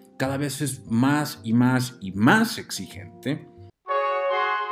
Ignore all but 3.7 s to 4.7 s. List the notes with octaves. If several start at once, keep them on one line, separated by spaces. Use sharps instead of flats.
F#4 G#4 C#5 C#6
F#4 G#4 C6